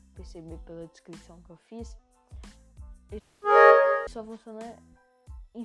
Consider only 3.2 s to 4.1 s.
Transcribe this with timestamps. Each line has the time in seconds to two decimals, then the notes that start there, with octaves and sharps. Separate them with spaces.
3.45 G#4
3.48 A#4
3.52 C#5
3.56 D#5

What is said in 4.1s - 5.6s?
só funciona em